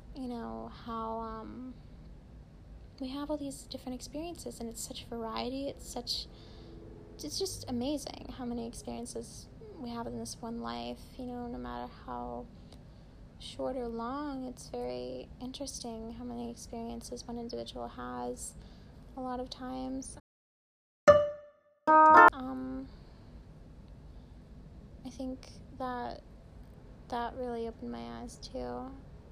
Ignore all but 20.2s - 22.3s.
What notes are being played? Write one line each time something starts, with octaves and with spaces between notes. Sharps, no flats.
D5
D#4
F4 A4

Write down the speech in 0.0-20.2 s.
you know, how um, we have all these different experiences and it's such variety, it's such it's just amazing how many experiences we have in this one life, you know, no matter how short or long, it's very interesting how many experiences one individual has a lot of times.